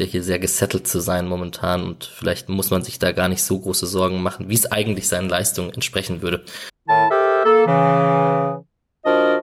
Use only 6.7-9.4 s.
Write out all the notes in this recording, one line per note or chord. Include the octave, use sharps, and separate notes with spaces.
A2 D#3 E4 A5
G4 A4 A#4 C5 E5
A#3 A4
C#3 E3
F3 D4 F#4 A#4 D#5